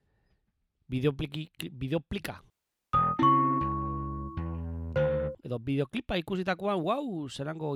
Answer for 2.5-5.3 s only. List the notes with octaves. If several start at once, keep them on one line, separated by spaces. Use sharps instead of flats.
E1 D#6
C#3 C4 E4 C#6
C#2
E2
D2 D3 D#3 C5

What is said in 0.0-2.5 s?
Bideopliki, bideoplika